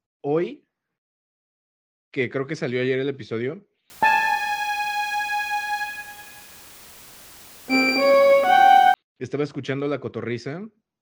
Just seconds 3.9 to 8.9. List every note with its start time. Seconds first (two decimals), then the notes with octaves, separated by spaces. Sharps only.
4.03 G#5 A5
7.70 C4 D7
7.99 C#5
8.46 F#5 G5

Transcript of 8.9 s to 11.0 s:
estaba escuchando La Cotorriza